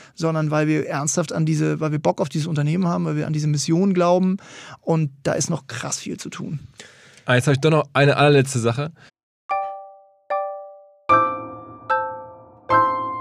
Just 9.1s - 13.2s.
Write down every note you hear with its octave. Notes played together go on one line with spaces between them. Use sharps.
D5 G5 D6
D5 G5 D6
C5 A5 D6 E6 G6
C5 A5 E6 G6
C5 A5 C6 E6 G6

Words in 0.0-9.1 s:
sondern weil wir ernsthaft an diese, weil wir Bock auf dieses Unternehmen haben, weil wir an diese Mission glauben und da ist noch krass viel zu tun. Ah, jetzt habe ich doch noch eine allerletzte Sache.